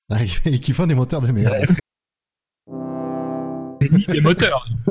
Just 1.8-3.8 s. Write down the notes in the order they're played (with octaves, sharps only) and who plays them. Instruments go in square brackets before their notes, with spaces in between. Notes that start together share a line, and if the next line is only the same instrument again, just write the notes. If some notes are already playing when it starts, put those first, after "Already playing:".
[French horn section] G2 C3 E3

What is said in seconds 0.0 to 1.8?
Et qui font des moteurs de merde.